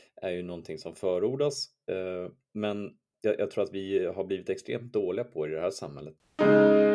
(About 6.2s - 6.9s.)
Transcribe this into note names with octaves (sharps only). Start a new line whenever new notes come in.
C#3 G#3 D#4